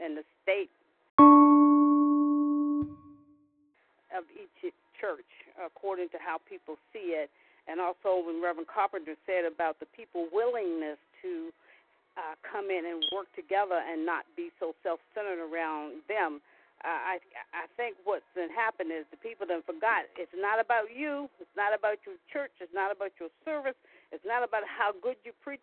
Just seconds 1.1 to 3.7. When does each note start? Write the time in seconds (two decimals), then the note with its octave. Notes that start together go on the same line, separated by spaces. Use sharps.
1.18 D4 C#6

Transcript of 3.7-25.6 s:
of each church according to how people see it. And also when Reverend Carpenter said about the people willingness to uh, come in and work together and not be so self-centered around them. I I think what's been happened is the people then forgot it's not about you, it's not about your church, it's not about your service, it's not about how good you preach